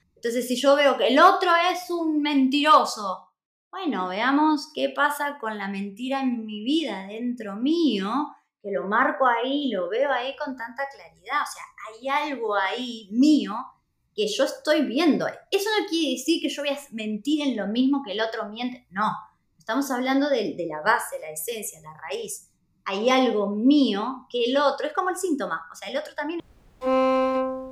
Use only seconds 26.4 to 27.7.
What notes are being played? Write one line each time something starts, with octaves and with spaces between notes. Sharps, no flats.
C4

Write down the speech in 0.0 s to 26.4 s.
Entonces, si yo veo que el otro es un mentiroso, bueno, veamos qué pasa con la mentira en mi vida, dentro mío, que lo marco ahí, lo veo ahí con tanta claridad. O sea, hay algo ahí mío que yo estoy viendo. Eso no quiere decir que yo voy a mentir en lo mismo que el otro miente. No, estamos hablando de, de la base, la esencia, la raíz hay algo mío que el otro, es como el síntoma, o sea, el otro también